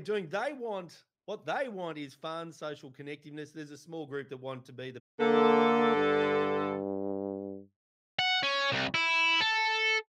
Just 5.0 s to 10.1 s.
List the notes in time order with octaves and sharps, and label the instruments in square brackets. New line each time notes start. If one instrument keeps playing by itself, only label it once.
[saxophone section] D3 A4 [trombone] A#3
[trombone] G2
[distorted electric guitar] F#5
C#4
C2
E4
A4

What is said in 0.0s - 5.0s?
doing, they want what they want is fun, social connectiveness. There's a small group that want to be the